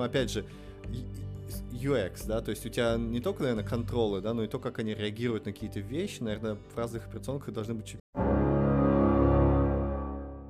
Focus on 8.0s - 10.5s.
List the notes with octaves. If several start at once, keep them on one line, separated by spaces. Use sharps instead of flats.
C#2 G#2